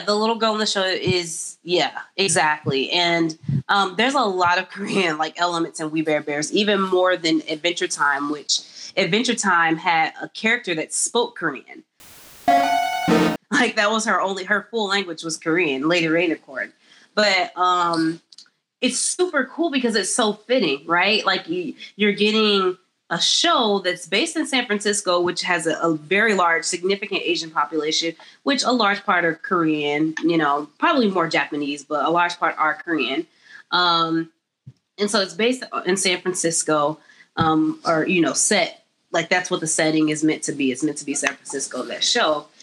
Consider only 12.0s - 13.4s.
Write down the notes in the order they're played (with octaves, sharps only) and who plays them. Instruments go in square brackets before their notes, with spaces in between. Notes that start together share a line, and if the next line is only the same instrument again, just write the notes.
[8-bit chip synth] C#4 [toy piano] F5
[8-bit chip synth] F#5 [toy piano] A5
[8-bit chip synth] F3 A3 D#4 [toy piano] C#4 A#4